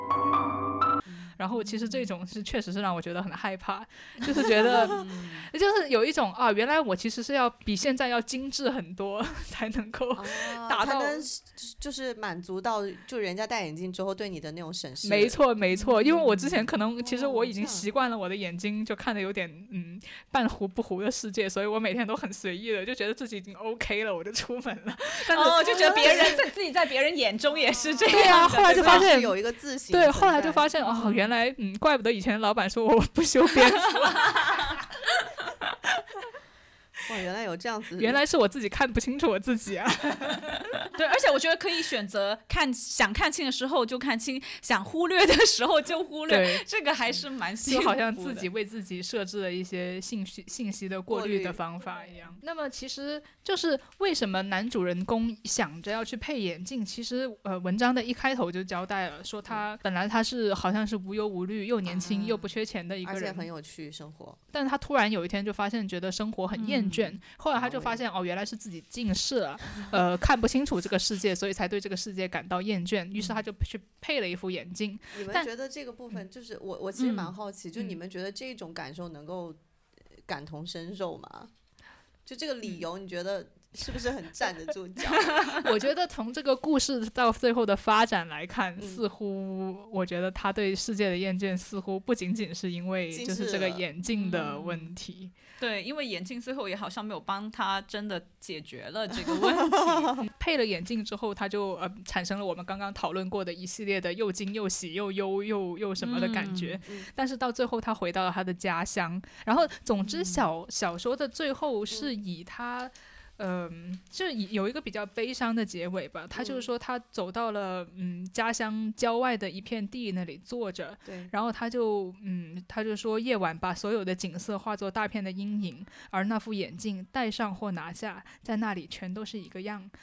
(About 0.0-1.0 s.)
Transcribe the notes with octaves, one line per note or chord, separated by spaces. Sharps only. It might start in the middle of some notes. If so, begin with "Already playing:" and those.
Already playing: B5 C6
C#6
D6
E6